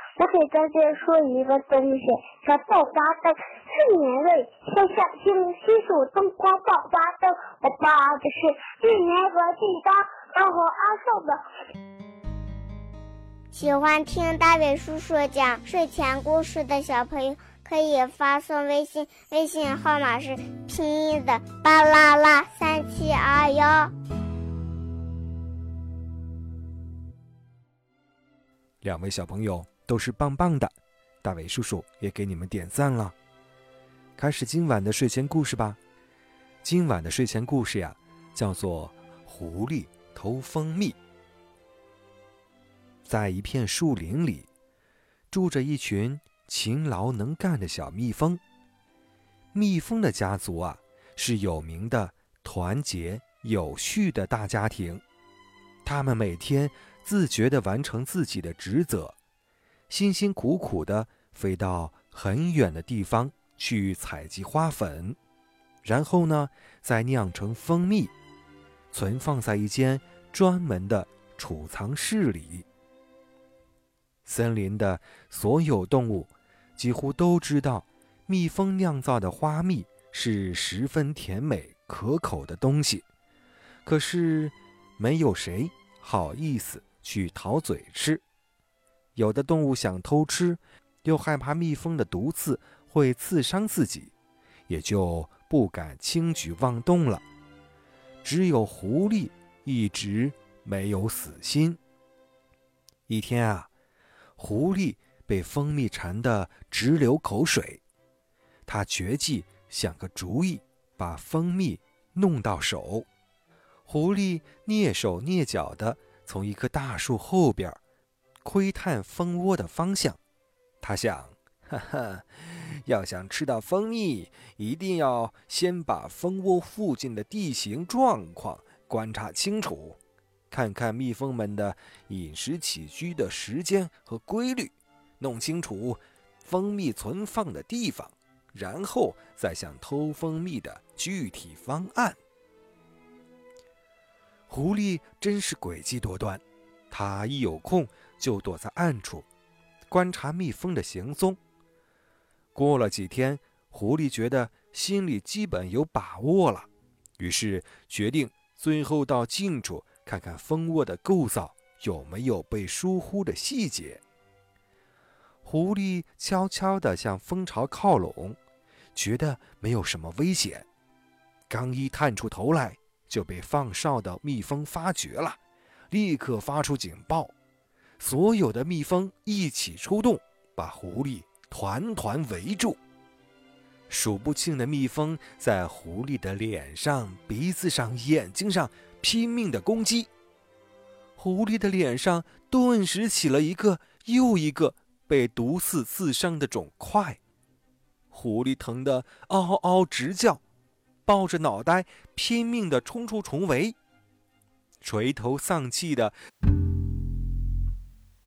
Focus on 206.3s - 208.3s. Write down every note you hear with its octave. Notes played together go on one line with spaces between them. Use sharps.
F1 D4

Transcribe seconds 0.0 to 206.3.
我给大家说一个东西，叫爆花灯。四年内，天上星星数灯光爆花灯。我报的是一年和地高，然后阿寿的。喜欢听大伟叔叔讲睡前故事的小朋友，可以发送微信，微信号码是拼音的巴啦啦三七二幺。两位小朋友都是棒棒的，大伟叔叔也给你们点赞了。开始今晚的睡前故事吧。今晚的睡前故事呀，叫做《狐狸偷蜂蜜》。在一片树林里，住着一群勤劳能干的小蜜蜂。蜜蜂的家族啊，是有名的团结有序的大家庭。他们每天。自觉地完成自己的职责，辛辛苦苦地飞到很远的地方去采集花粉，然后呢，再酿成蜂蜜，存放在一间专门的储藏室里。森林的所有动物几乎都知道，蜜蜂酿造的花蜜是十分甜美可口的东西，可是没有谁好意思。去讨嘴吃，有的动物想偷吃，又害怕蜜蜂的毒刺会刺伤自己，也就不敢轻举妄动了。只有狐狸一直没有死心。一天啊，狐狸被蜂蜜馋得直流口水，他决计想个主意，把蜂蜜弄到手。狐狸蹑手蹑脚的。从一棵大树后边窥探蜂窝的方向，他想：哈哈，要想吃到蜂蜜，一定要先把蜂窝附近的地形状况观察清楚，看看蜜蜂们的饮食起居的时间和规律，弄清楚蜂蜜存放的地方，然后再想偷蜂蜜的具体方案。狐狸真是诡计多端，它一有空就躲在暗处，观察蜜蜂的行踪。过了几天，狐狸觉得心里基本有把握了，于是决定最后到近处看看蜂窝的构造有没有被疏忽的细节。狐狸悄悄地向蜂巢靠拢，觉得没有什么危险，刚一探出头来。就被放哨的蜜蜂发觉了，立刻发出警报，所有的蜜蜂一起出动，把狐狸团团围住。数不清的蜜蜂在狐狸的脸上、鼻子上、眼睛上拼命的攻击，狐狸的脸上顿时起了一个又一个被毒刺刺伤的肿块，狐狸疼得嗷嗷直叫。抱着脑袋拼命地冲出重围，垂头丧气地